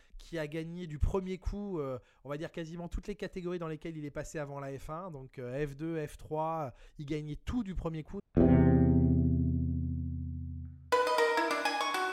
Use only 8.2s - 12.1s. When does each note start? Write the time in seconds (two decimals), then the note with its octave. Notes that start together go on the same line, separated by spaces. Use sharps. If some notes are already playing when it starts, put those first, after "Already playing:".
8.37 E2 C3
10.92 B4
11.07 D#5
11.18 A#4
11.37 E4
11.51 D4
11.65 G#5
11.81 C#6
11.94 F#4